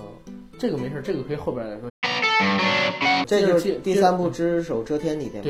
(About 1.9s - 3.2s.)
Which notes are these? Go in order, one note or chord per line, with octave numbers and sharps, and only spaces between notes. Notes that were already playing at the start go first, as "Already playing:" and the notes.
B3 A#5
A4
G2
F#3 D4
C#3 F#5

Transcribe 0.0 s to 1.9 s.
嗯，这个没事，这个可以后边来说。